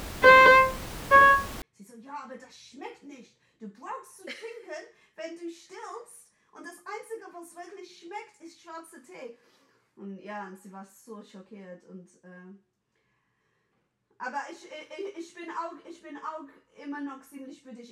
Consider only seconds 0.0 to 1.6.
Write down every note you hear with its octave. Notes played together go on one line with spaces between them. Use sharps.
C5
C#5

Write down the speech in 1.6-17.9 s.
Sie so, ja, aber das schmeckt nicht. Du brauchst zu trinken, wenn du stillst. Und das Einzige, was wirklich schmeckt, ist schwarzer Tee. Und ja, und sie war so schockiert. Und äh, Aber ich, ich, ich, bin auch, ich bin auch immer noch ziemlich für dich.